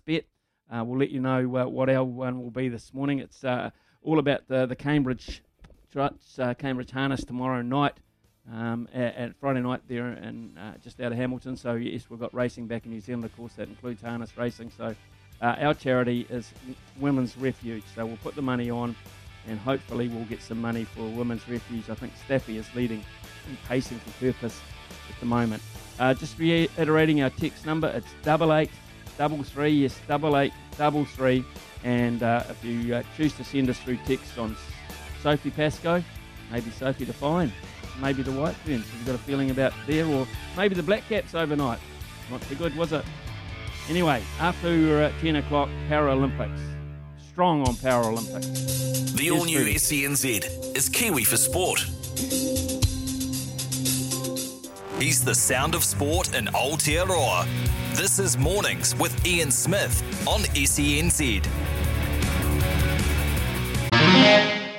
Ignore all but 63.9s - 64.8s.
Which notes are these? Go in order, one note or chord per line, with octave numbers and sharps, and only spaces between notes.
A#2
D#3
F#3
C4
G#3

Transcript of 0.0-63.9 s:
bet. Uh, we'll let you know uh, what our one will be this morning. It's all about the the Cambridge Struts, Cambridge harness tomorrow night um, at, at, Friday night there and uh, just out of Hamilton. So yes, we've got racing back in New Zealand. Of course, that includes harness racing. So uh, our charity is Women's Refuge. So we'll put the money on, and hopefully we'll get some money for Women's Refuge. I think Staffy is leading in pacing for purpose at the moment. Uh, just reiterating our text number, it's double eight double three. Yes, double eight double three. And uh, if you uh, choose to send us through text on Sophie Pascoe, maybe Sophie Devine maybe the White Ferns. You got a feeling about there? Or maybe the Black Caps overnight. Not too good, was it? Anyway, after we were at 10 o'clock, Paralympics. Strong on Paralympics. The all new SENZ is Kiwi for Sport. He's the sound of sport in Aotearoa. This is Mornings with Ian Smith on SENZ.